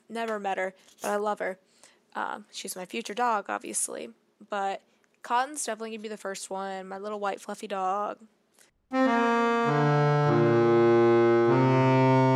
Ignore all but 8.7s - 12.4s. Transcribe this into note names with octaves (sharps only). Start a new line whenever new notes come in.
C4
A#3
D3
A#2
C3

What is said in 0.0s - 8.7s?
Never met her, but I love her. Um, she's my future dog, obviously. But Cotton's definitely gonna be the first one, my little white fluffy dog.